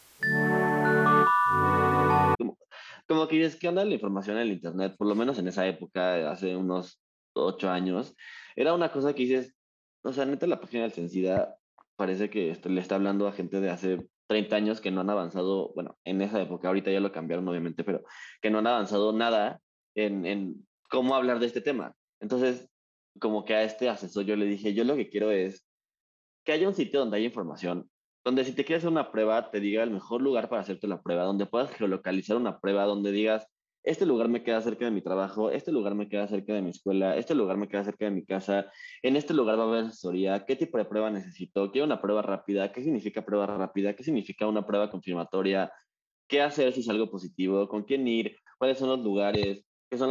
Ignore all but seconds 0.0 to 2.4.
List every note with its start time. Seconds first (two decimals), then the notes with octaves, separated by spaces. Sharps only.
0.22 D3 F#3 A3 A6
0.85 F#6
1.06 D6
1.27 B5
1.47 F#2 D3 B3 F#4
2.10 A5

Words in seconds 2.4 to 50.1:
como, como que dices, ¿qué onda la información en el Internet? Por lo menos en esa época, hace unos ocho años, era una cosa que dices, o sea, neta, la página del Censida parece que le está hablando a gente de hace 30 años que no han avanzado, bueno, en esa época, ahorita ya lo cambiaron obviamente, pero que no han avanzado nada en, en cómo hablar de este tema. Entonces, como que a este asesor yo le dije, yo lo que quiero es que haya un sitio donde haya información donde si te quieres hacer una prueba, te diga el mejor lugar para hacerte la prueba, donde puedas geolocalizar una prueba, donde digas, este lugar me queda cerca de mi trabajo, este lugar me queda cerca de mi escuela, este lugar me queda cerca de mi casa, en este lugar va a haber asesoría, qué tipo de prueba necesito, quiero una prueba rápida, qué significa prueba rápida, qué significa una prueba confirmatoria, qué hacer si es algo positivo, con quién ir, cuáles son los lugares, qué son